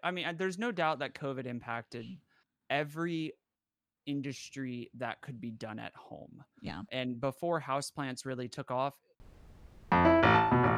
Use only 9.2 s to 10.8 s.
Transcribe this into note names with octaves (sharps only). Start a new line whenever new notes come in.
F2
E4
A1
A5
B2
A1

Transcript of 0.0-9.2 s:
I mean, there's no doubt that COVID impacted every industry that could be done at home. Yeah. And before houseplants really took off,